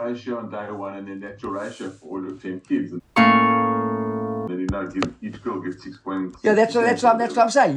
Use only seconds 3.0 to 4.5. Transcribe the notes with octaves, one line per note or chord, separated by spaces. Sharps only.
A2 A#3 C#4 F5 C#6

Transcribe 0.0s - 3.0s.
ratio on day one, and then that's your ratio for all your ten kids, and